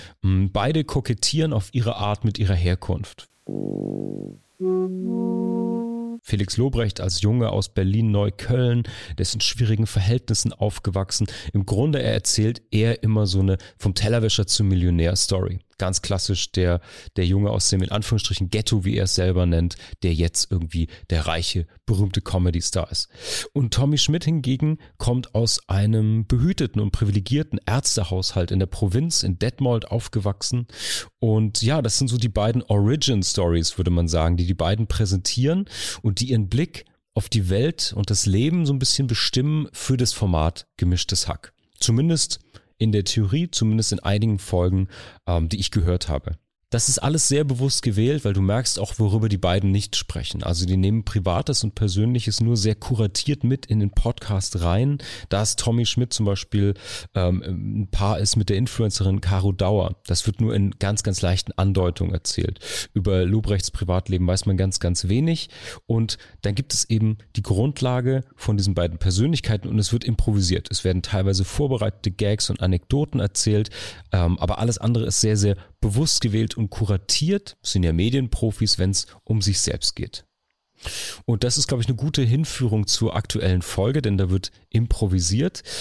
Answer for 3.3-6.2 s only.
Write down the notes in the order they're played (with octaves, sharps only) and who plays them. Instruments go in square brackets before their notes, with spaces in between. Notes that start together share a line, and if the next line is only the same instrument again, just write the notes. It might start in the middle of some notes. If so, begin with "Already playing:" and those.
[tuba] G1
[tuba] F#3 [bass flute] F#4
[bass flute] A#3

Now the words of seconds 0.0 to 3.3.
Mm, beide kokettieren auf ihre Art mit ihrer Herkunft.